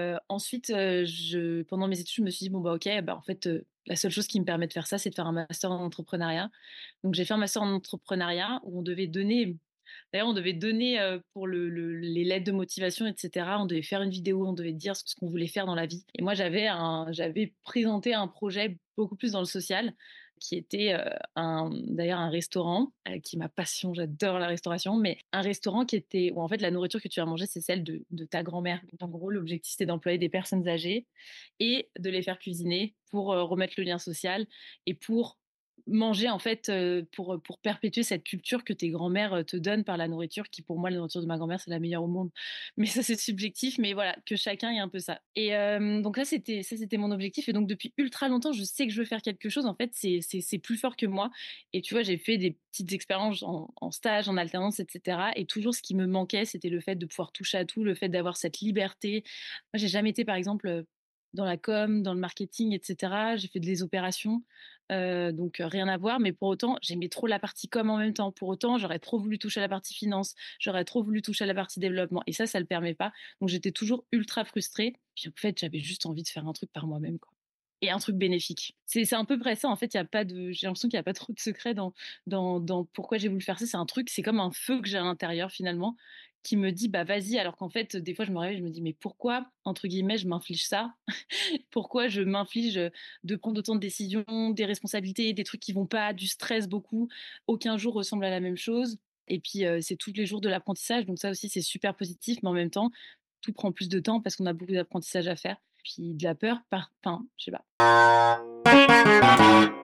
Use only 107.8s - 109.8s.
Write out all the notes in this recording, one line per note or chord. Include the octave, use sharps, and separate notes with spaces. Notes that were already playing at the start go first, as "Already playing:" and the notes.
Already playing: A#2
A#3
C#4
A#3
G#3
A#2
G#2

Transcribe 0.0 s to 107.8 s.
ensuite, je pendant mes études, je me suis dit bon bah ok, bah en fait la seule chose qui me permet de faire ça, c'est de faire un master en entrepreneuriat. Donc j'ai fait un master en entrepreneuriat où on devait donner D'ailleurs, on devait donner euh, pour le, les lettres de motivation, etc. On devait faire une vidéo, on devait dire ce qu'on voulait faire dans la vie. Et moi, j'avais présenté un projet beaucoup plus dans le social, qui était euh, d'ailleurs un restaurant euh, qui est ma passion. J'adore la restauration, mais un restaurant qui était où en fait la nourriture que tu vas manger, c'est celle de, de ta grand-mère. En gros, l'objectif c'était d'employer des personnes âgées et de les faire cuisiner pour remettre le lien social et pour manger en fait euh, pour pour perpétuer cette culture que tes grands-mères euh, te donnent par la nourriture qui pour moi la nourriture de ma grand-mère c'est la meilleure au monde. Mais ça c'est subjectif mais voilà que chacun ait un peu ça. Et euh, donc là c'était ça c'était mon objectif. Et donc depuis ultra longtemps je sais que je veux faire quelque chose. En fait c'est c'est plus fort que moi. Et tu vois j'ai fait des petites expériences en, en stage en alternance etc et toujours ce qui me manquait c'était le fait de pouvoir toucher à tout le fait d'avoir cette liberté. Moi j'ai jamais été par exemple dans la com, dans le marketing, etc. J'ai fait des opérations, euh, donc euh, rien à voir. Mais pour autant, j'aimais trop la partie com en même temps. Pour autant, j'aurais trop voulu toucher à la partie finance, j'aurais trop voulu toucher à la partie développement. Et ça, ça le permet pas. Donc j'étais toujours ultra frustrée. Puis en fait, j'avais juste envie de faire un truc par moi-même, quoi. Et un truc bénéfique. C'est c'est un peu près ça. En fait, il y a pas de. J'ai l'impression qu'il y a pas trop de secret dans dans dans pourquoi j'ai voulu faire ça. C'est un truc. C'est comme un feu que j'ai à l'intérieur finalement qui me dit bah vas-y. Alors qu'en fait des fois je me réveille je me dis mais pourquoi entre guillemets je m'inflige ça? Pourquoi je m'inflige de prendre autant de décisions des responsabilités des trucs qui vont pas du stress beaucoup? Aucun jour ressemble à la même chose. Et puis euh, c'est tous les jours de l'apprentissage. Donc ça aussi c'est super positif. Mais en même temps tout prend plus de temps parce qu'on a beaucoup d'apprentissage à faire. Puis de la peur par enfin je sais pas.